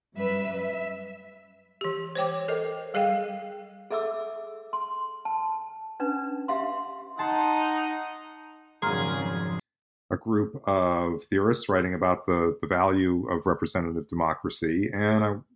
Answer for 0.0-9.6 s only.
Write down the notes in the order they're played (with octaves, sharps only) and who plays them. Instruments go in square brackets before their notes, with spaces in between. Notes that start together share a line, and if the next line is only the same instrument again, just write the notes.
[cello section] F#2 G3 B4 E5
E5
[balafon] E3 G4
C5 C#5 G5 D6
A4 A#4 D#5
G3 G#4 D#5 F5 G5
[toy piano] G#4 A4 E5 D6 E6
C6
A5
C#4 D4 B4
G4 E5 F5 C6
[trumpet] D#4 [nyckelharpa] F#5 [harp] A5 C6
[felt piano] G#1 F#3 [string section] F2 C#3 [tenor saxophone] G#4 [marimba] A#5 C6 F6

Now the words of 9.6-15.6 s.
a group of theorists writing about the, the value of representative democracy. And I,